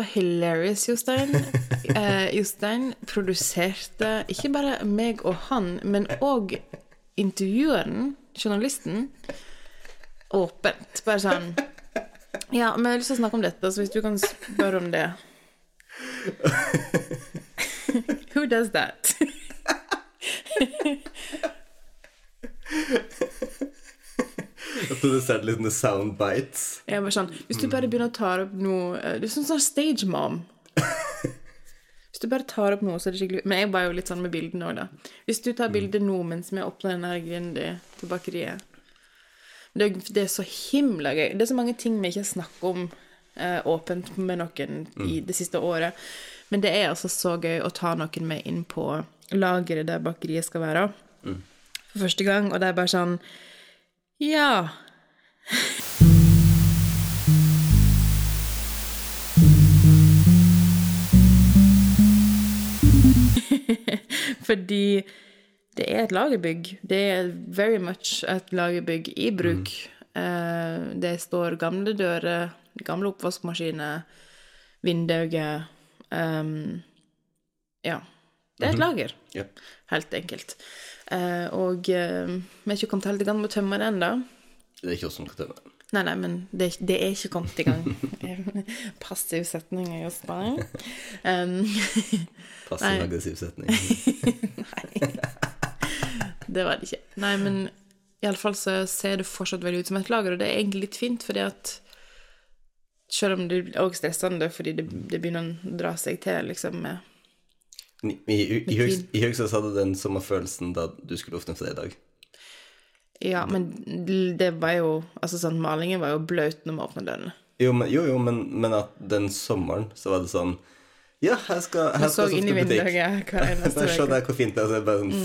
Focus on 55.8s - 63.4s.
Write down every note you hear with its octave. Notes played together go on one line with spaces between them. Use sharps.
G#1 G2 D3 E3
D#3
G#1 G#2
E3
G1 G2 D3 D#3
D#3
F3
C2 A#2 F#3
G3
G#3
A#1 G#2 D4
C#4
C4
B3